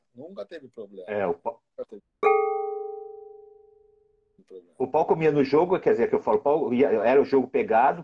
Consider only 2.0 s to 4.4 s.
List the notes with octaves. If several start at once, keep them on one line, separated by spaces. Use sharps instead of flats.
G#4 A4 G5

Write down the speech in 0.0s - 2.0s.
Nunca teve problema. É, o pau,